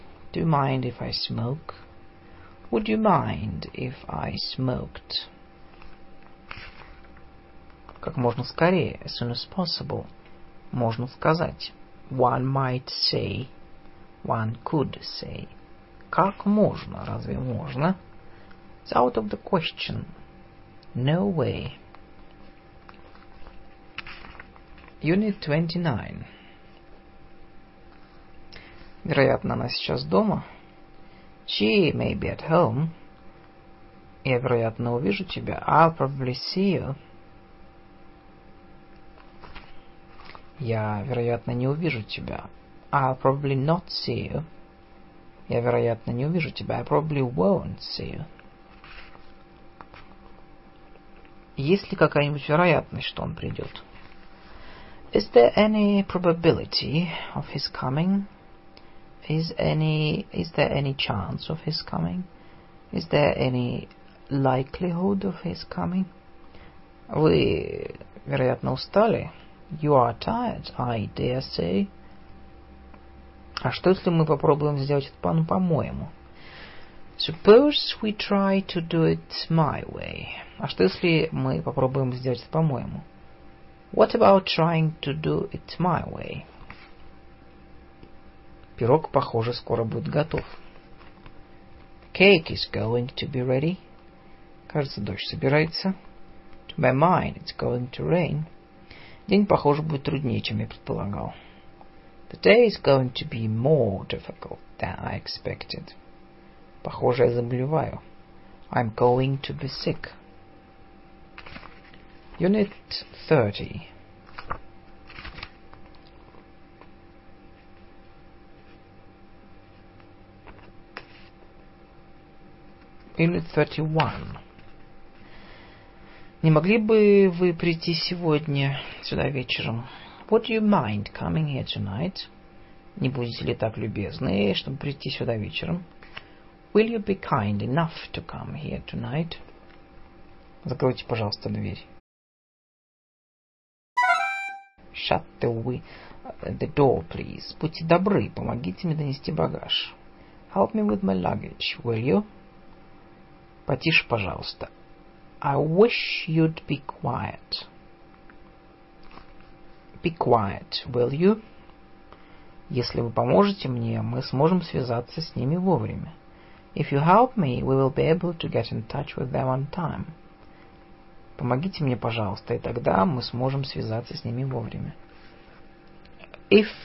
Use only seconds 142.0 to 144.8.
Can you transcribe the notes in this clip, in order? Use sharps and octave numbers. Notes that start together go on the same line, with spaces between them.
B5
F#5
F5
E6
G5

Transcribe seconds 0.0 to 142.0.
Do you mind if I smoke? Would you mind if I smoked? Как можно скорее, as soon as possible. Можно сказать. One might say. One could say. Как можно? Разве можно? It's out of the question. No way. Unit 29. Вероятно, она сейчас дома. She may be at home. Я, вероятно, увижу тебя. I'll probably see you. Я, вероятно, не увижу тебя. I'll probably not see you. Я, вероятно, не увижу тебя. I probably won't see you. Есть ли какая-нибудь вероятность, что он придет? Is there any probability of his coming? Is any is there any chance of his coming? Is there any likelihood of his coming? Вы, вероятно, устали? You are tired, I dare say. А что, если мы попробуем сделать это по, по-моему? Suppose we try to do it my way. А что, если мы попробуем сделать это по-моему? What about trying to do it my way? Пирог, похоже, скоро будет готов. Cake is going to be ready. Кажется, дождь собирается. To my mind, it's going to rain. День, похоже, будет труднее, чем я предполагал. The day is going to be more difficult than I expected. Похоже, я заболеваю. I'm going to be sick. Unit 30. Unit 31. Не могли бы вы прийти сегодня сюда вечером? Would you mind coming here tonight? Не будете ли так любезны, чтобы прийти сюда вечером? Will you be kind enough to come here tonight? Закройте, пожалуйста, дверь.